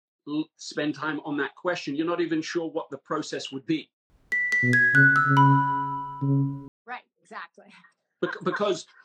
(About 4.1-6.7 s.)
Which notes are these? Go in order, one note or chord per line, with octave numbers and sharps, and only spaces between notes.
B6
B6
B2
G#6
C#3 F#6
E6
C#3
B5
C#3